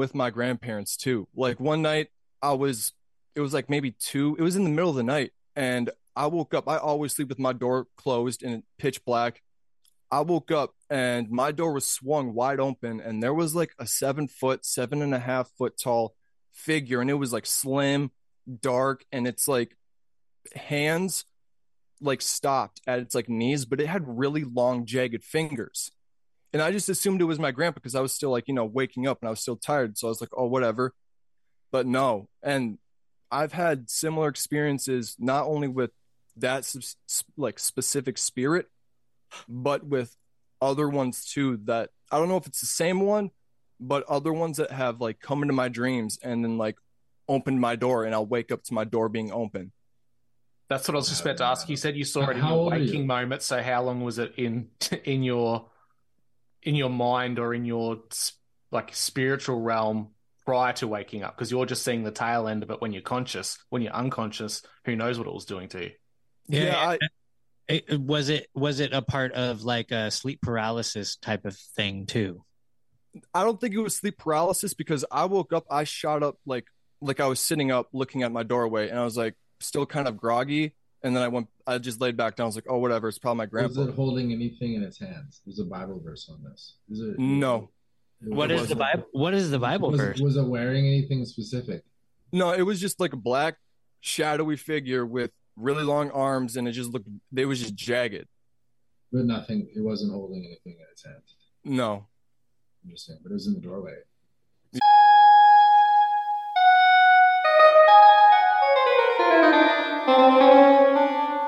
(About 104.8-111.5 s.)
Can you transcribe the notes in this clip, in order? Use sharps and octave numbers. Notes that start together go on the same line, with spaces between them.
G#5
F#5
D#5
D#5
G#5
G#5
G#5
F#5
C#5
C5
B4
A#4
A#4
F4
E4
D#4
D4
C4
C4
C4
C#4
C#4
D4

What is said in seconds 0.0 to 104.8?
with my grandparents too. Like one night I was, it was like maybe two, it was in the middle of the night and I woke up. I always sleep with my door closed and pitch black. I woke up and my door was swung wide open and there was like a seven foot, seven and a half foot tall figure and it was like slim, dark, and it's like hands like stopped at its like knees, but it had really long, jagged fingers. And I just assumed it was my grandpa because I was still like, you know, waking up and I was still tired. So I was like, oh, whatever. But no. And I've had similar experiences, not only with that s- s- like specific spirit, but with other ones too. That I don't know if it's the same one, but other ones that have like come into my dreams and then like opened my door and I'll wake up to my door being open. That's what I was just about to ask. You said you saw it in How your old you? waking moment. So how long was it in in your in your mind or in your like spiritual realm prior to waking up? Because you're just seeing the tail end of it when you're conscious. When you're unconscious, who knows what it was doing to you? Yeah, I, It, it- was it was it a part of like a sleep paralysis type of thing too? I don't think it was sleep paralysis because I woke up, I shot up like like I was sitting up looking at my doorway and I was like still kind of groggy. And then I went I just laid back down. I was like, oh whatever, it's probably my Was grandpa. it holding anything in its hands? There's a Bible verse on this. Is it? No. It What is the Bible? What is the Bible was, verse? Was it wearing anything specific? No, it was just like a black shadowy figure with really long arms and it just looked they was just jagged. But nothing. It wasn't holding anything in its hand. No. Interesting. But it was in the doorway. So